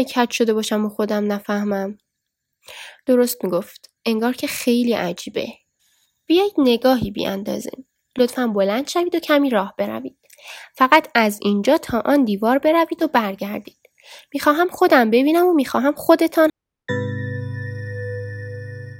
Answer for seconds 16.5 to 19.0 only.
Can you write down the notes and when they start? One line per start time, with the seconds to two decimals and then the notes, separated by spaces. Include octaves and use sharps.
16.88 G#2 C3 B4 A6 A#6